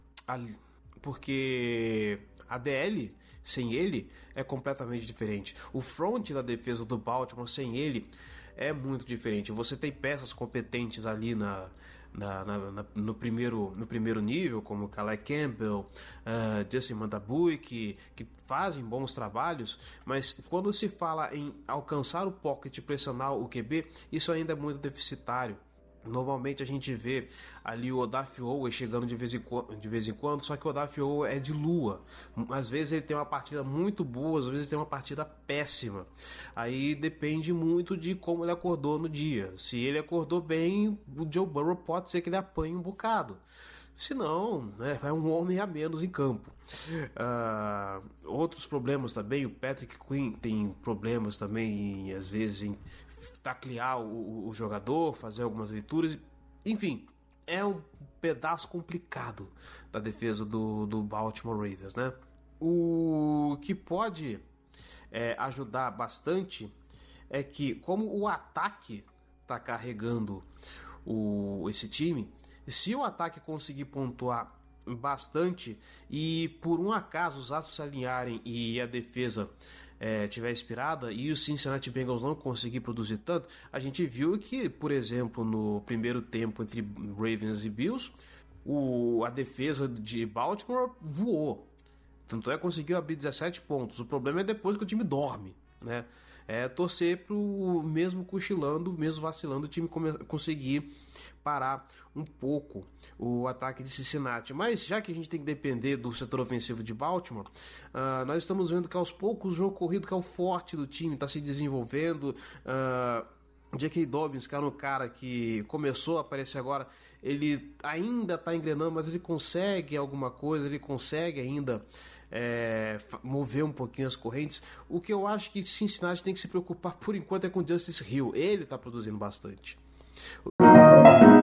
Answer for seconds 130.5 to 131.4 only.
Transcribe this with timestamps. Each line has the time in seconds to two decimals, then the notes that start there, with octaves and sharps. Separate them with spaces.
130.60 F#3 A#3 D#4
130.75 D#3 D#5
130.90 A#3 C#4
131.05 A#2 E5
131.21 G#3 B3 D#4